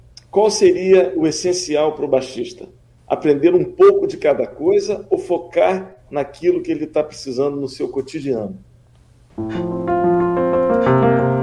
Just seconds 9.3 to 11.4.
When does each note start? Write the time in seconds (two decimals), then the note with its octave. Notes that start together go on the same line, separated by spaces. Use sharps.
9.38 A2
9.55 F3
9.71 C4
9.88 F4
10.04 F3
10.20 F4
10.37 C4
10.53 C4
10.70 A#3
10.86 C3
11.02 A#3
11.19 C3